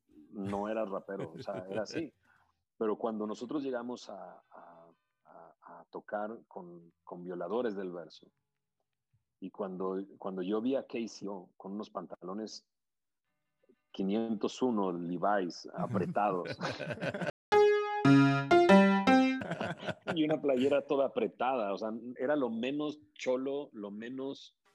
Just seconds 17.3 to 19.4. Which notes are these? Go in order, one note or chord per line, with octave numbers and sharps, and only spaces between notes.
G#4
C#3
F4
G3
C4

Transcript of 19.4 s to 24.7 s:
y una playera toda apretada, o sea, era lo menos cholo, lo menos